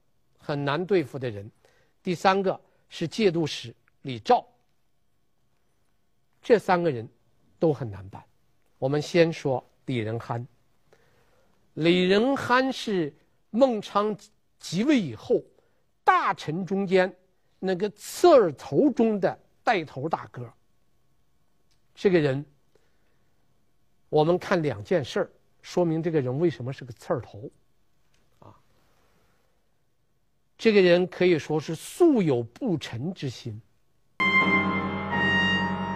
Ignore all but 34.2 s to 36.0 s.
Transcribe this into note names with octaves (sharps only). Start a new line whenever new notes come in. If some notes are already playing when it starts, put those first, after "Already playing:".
Already playing: F#1 F#2 D#3 G3 C6
F#1 F#2 D#3 G3
F#1 F#2 D#3 G3 A#5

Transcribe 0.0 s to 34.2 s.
很难对付的人。第三个是节度使李肇。这三个人都很难办。我们先说李仁憨。李仁憨是孟昶即位以后大臣中间那个刺儿头中的带头大哥。这个人，我们看两件事儿说明这个人为什么是个刺儿头。啊，这个人可以说是素有不臣之心。